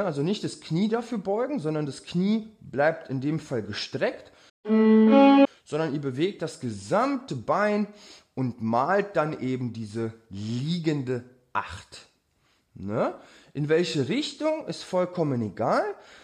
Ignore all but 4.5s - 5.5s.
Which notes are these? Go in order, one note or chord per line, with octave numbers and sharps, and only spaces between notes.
A3
C#4